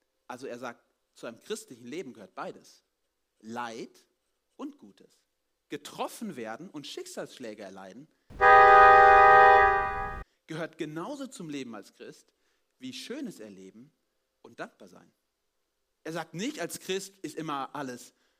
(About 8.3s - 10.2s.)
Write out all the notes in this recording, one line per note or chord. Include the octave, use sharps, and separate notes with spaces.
G4 G#4 B4 D#5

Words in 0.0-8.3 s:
Also er sagt, zu einem christlichen Leben gehört beides. Leid und Gutes. Getroffen werden und Schicksalsschläge erleiden